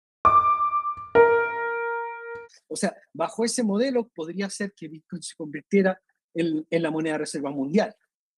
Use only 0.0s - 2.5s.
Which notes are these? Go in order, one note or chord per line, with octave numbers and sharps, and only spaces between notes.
D6
A#4